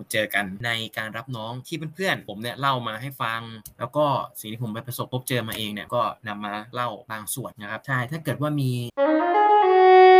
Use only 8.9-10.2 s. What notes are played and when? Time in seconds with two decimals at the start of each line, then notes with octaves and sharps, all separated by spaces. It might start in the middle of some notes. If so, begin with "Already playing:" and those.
8.98 C#4
9.06 D#4
9.21 F4
9.34 G#4
9.49 G#4
9.63 F#4